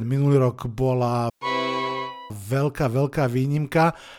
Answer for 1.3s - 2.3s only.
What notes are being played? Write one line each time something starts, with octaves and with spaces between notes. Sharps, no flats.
C3 C4 E4 B4 B5 C#6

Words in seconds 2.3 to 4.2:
veľká, veľká výnimka.